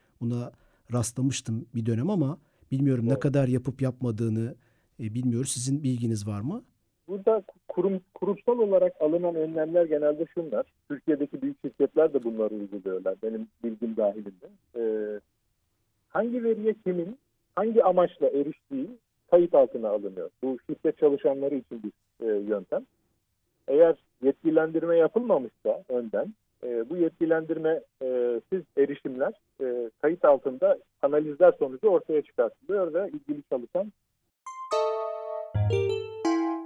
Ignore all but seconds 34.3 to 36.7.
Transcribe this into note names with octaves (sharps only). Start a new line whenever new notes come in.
C6
A4 D#5 E5 A5 C#6 D#6
F2 G#2
G4 A#4
A4
E4 F5 G5 G#5 C6